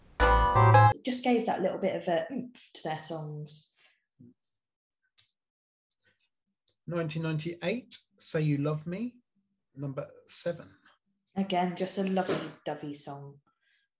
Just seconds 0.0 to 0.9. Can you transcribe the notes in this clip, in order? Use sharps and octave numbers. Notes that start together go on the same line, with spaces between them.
A1 F3 G3 B3
A2 F#3 G4 C5
C5 G#5 E6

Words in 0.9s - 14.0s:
It just gave that little bit of a oomph to their songs. 1998, Say You Love Me, number seven. Again, just a lovely dovey song.